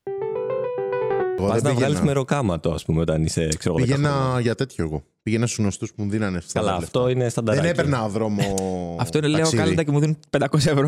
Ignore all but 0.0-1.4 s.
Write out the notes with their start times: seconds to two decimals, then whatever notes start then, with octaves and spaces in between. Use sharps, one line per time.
0.07 G4
0.22 A4
0.35 B4
0.50 C5
0.64 B4
0.78 G4
0.93 B4
1.01 A4
1.11 G4
1.20 F#4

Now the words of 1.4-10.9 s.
εγώ. Πας δεν να βγάλεις πήγαινα. μεροκάματο, ας πούμε, όταν είσαι ξέρω, εγώ, 10 χρόνια. Πήγαινα για τέτοιο εγώ. Πήγαινα στους γνωστούς που μου δίνανε αυτά. Καλά, τα αυτό λεφτά. είναι στανταράκι. Δεν έπαιρνα δρόμο. Αυτό είναι λέω ταξίδι. κάλαντα και μου δίνουν 500 ευρώ.